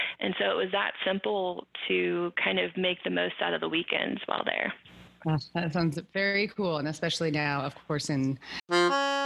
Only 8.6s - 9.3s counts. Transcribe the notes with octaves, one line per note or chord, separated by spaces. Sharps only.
F3
C#4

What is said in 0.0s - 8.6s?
And so it was that simple to kind of make the most out of the weekends while there. Gosh, that sounds very cool. And especially now, of course, in